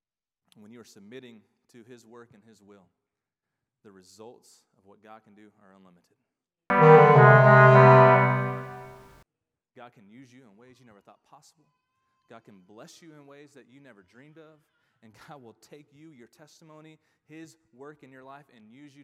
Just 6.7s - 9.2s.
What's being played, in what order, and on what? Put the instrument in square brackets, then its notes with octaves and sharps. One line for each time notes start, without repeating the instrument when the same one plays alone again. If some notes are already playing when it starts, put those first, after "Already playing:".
Already playing: [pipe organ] G3 B3
[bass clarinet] D#3
D3
[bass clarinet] C3 [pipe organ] G#3
[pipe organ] G#3
G3 B3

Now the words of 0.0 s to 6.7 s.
when you are submitting to His work and His will, the results of what God can do are unlimited.